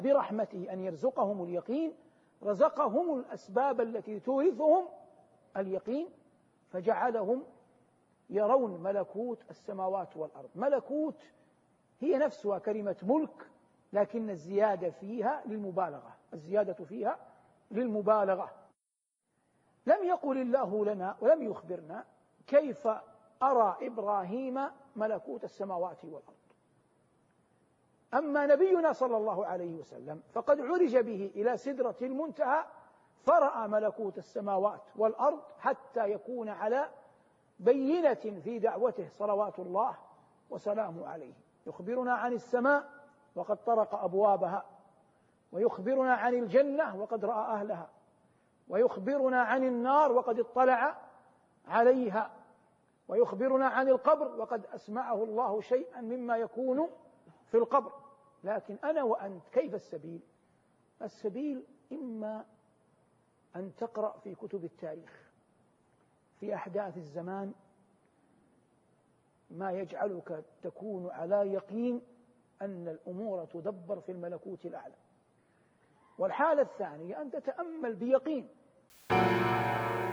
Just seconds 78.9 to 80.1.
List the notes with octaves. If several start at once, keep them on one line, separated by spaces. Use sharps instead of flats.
C2 A#2 F#3 A4 F#5 D7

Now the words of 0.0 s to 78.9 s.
برحمته أن يرزقهم اليقين رزقهم الأسباب التي تورثهم اليقين فجعلهم يرون ملكوت السماوات والأرض. ملكوت هي نفسها كلمة ملك لكن الزيادة فيها للمبالغة. الزيادة فيها للمبالغة. لم يقل الله لنا ولم يخبرنا كيف أرى إبراهيم ملكوت السماوات والأرض. أما نبينا صلى الله عليه وسلم فقد عرج به إلى سدرة المنتهى فرأى ملكوت السماوات والأرض حتى يكون على بينة في دعوته صلوات الله وسلامه عليه. يخبرنا عن السماء وقد طرق أبوابها ويخبرنا عن الجنة وقد رأى أهلها ويخبرنا عن النار وقد اطلع عليها. ويخبرنا عن القبر وقد أسمعه الله شيئا مما يكون في القبر. لكن أنا وأنت كيف السبيل؟ السبيل إما أن تقرأ في كتب التاريخ في أحداث الزمان ما يجعلك تكون على يقين أن الأمور تدبر في الملكوت الأعلى. والحالة الثانية أن تتأمل بيقين